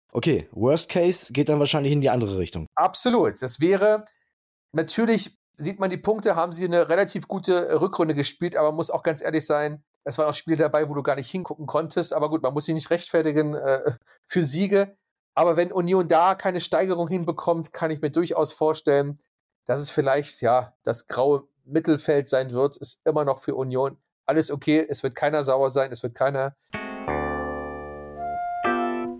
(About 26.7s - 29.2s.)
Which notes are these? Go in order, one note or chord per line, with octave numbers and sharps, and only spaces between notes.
G#3 A3 C4 F#4
D2 D5
F5
B3 F4 G4 A4 D5 E5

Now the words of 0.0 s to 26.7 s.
Okay, Worst Case geht dann wahrscheinlich in die andere Richtung. Absolut. Das wäre natürlich, sieht man die Punkte, haben sie eine relativ gute Rückrunde gespielt, aber man muss auch ganz ehrlich sein, es waren auch Spiele dabei, wo du gar nicht hingucken konntest. Aber gut, man muss sich nicht rechtfertigen äh, für Siege. Aber wenn Union da keine Steigerung hinbekommt, kann ich mir durchaus vorstellen, dass es vielleicht ja das graue Mittelfeld sein wird. Ist immer noch für Union alles okay. Es wird keiner sauer sein, es wird keiner